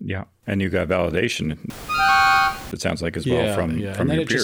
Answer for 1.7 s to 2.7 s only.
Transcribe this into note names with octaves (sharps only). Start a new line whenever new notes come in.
G5 C#6 D#6 F6 F#6